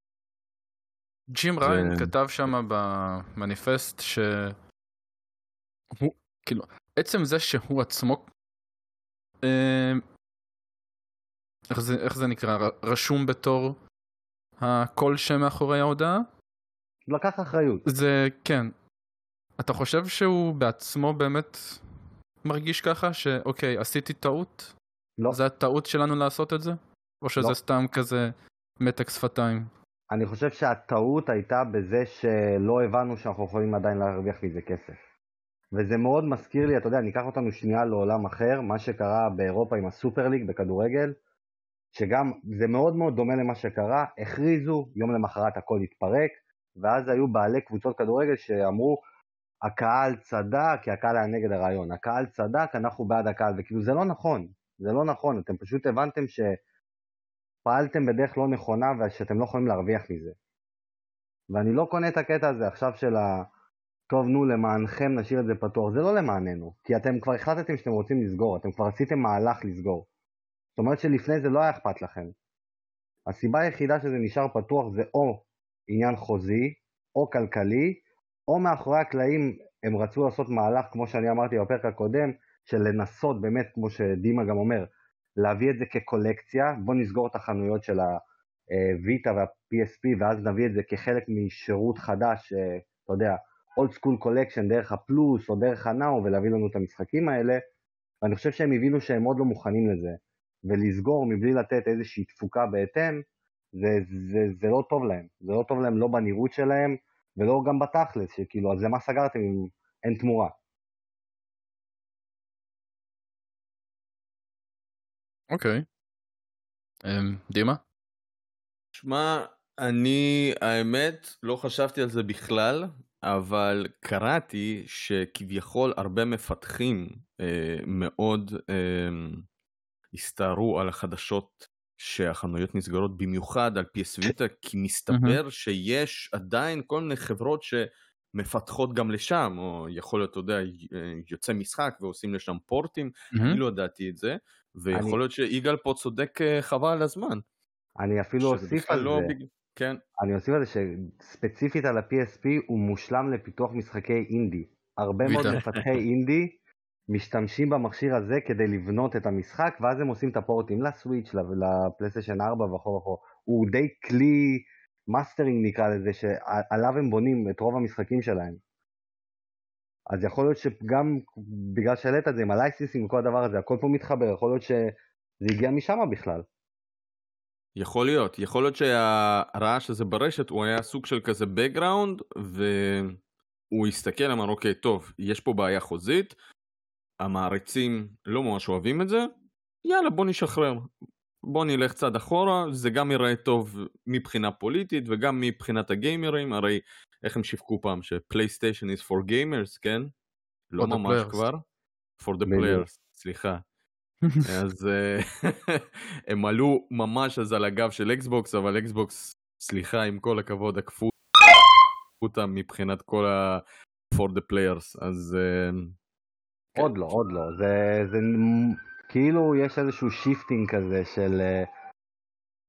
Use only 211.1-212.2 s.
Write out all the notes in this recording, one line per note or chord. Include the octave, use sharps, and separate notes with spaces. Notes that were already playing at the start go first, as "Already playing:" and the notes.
D#6
G#5
F5
C6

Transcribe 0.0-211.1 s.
ג'ים ריין כתב שם במניפסט שהוא, כאילו, עצם זה שהוא עצמו, אה, איך זה, איך זה נקרא, רשום בתור הקול שמאחורי ההודעה, לקח אחריות. זה כן. אתה חושב שהוא בעצמו באמת מרגיש ככה שאוקיי עשיתי טעות? לא. זה הטעות שלנו לעשות את זה? או שזה לא. סתם כזה מתק שפתיים? אני חושב שהטעות הייתה בזה שלא הבנו שאנחנו יכולים עדיין להרוויח מזה כסף. וזה מאוד מזכיר לי, אתה יודע, ניקח אותנו שנייה לעולם אחר, מה שקרה באירופה עם הסופר ליג בכדורגל, שגם זה מאוד מאוד דומה למה שקרה, הכריזו, יום למחרת הכל התפרק, ואז היו בעלי קבוצות כדורגל שאמרו, הקהל צדק, כי הקהל היה נגד הרעיון, הקהל צדק, אנחנו בעד הקהל, וכאילו זה לא נכון, זה לא נכון, אתם פשוט הבנתם שפעלתם בדרך לא נכונה ושאתם לא יכולים להרוויח מזה. ואני לא קונה את הקטע הזה עכשיו של ה... טוב, נו, למענכם נשאיר את זה פתוח. זה לא למעננו, כי אתם כבר החלטתם שאתם רוצים לסגור, אתם כבר עשיתם מהלך לסגור. זאת אומרת שלפני זה לא היה אכפת לכם. הסיבה היחידה שזה נשאר פתוח זה או עניין חוזי, או כלכלי, או מאחורי הקלעים הם רצו לעשות מהלך, כמו שאני אמרתי בפרק הקודם, של לנסות באמת, כמו שדימה גם אומר, להביא את זה כקולקציה, בוא נסגור את החנויות של הוויטה וה-PSP, ואז נביא את זה כחלק משירות חדש, אה, אתה יודע, old school collection דרך הפלוס או דרך הנאו ולהביא לנו את המשחקים האלה, ואני חושב שהם הבינו שהם עוד לא מוכנים לזה, ולסגור מבלי לתת איזושהי תפוקה בהתאם, זה, זה, זה לא טוב להם. זה לא טוב להם לא בנראות שלהם ולא גם בתכלס, שכאילו, אז למה סגרתם אם אין תמורה? אוקיי. Okay. Um, דימה? שמע, אני האמת לא חשבתי על זה בכלל, אבל קראתי שכביכול הרבה מפתחים אה, מאוד אה, הסתערו על החדשות שהחנויות נסגרות במיוחד על PS Vita כי מסתבר שיש עדיין כל מיני חברות שמפתחות גם לשם או יכול להיות אתה יודע יוצא משחק ועושים לשם פורטים אני לא ידעתי את זה ויכול אני- להיות שיגאל פה צודק אה, חבל על הזמן. אני אפילו אוסיף על לא זה, בג- כן אני אוסיף על זה שספציפית על ה-PSP הוא מושלם לפיתוח משחקי אינדי. הרבה מאוד. מפתחי אינדי משתמשים במכשיר הזה כדי לבנות את המשחק, ואז הם עושים את ה port ים לסוויץ', לפלייסטיישן 4 וכו' וכו'. הוא די כלי מאסטרינג נקרא לזה, שעליו הם בונים את רוב המשחקים שלהם. אז יכול להיות שגם בגלל שהעלית את זה עם הלייסיסים וכל הדבר הזה, הכל פה מתחבר, יכול להיות שזה הגיע משם בכלל. יכול להיות יכול להיות שהרעש הזה ברשת הוא היה סוג של כזה background והוא הסתכל אמר אוקיי טוב יש פה בעיה חוזית המעריצים לא ממש אוהבים את זה יאללה בוא נשחרר. בוא נלך צעד אחורה זה גם יראה טוב מבחינה פוליטית וגם מבחינת הגיימרים הרי איך הם שיווקו פעם? שפלייסטיישן is for gamers כן? לא ממש players. כבר. For the players סליחה. אז אה, הם עלו ממש אז על הגב של אקסבוקס אבל אקסבוקס סליחה עם כל הכבוד עקפו